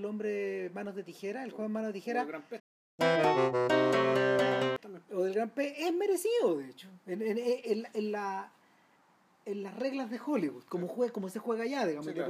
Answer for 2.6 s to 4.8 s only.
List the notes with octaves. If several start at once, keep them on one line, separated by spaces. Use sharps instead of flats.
E3 C4 E4
D#3
F#4 A4
C3
B2
C3 D#4 F#4
F#3 A3
G3
G3 B3
B3
C4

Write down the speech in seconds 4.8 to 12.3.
o del Gran P, es merecido, de hecho, en, en, en, en la, en las reglas de Hollywood, como, jue- como se juega allá, digamos, Sí, claro.